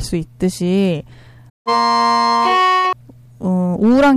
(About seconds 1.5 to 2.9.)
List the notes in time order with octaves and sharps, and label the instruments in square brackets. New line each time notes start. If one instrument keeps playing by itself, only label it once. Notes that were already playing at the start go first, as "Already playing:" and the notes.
[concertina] A#3 C6
[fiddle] F#4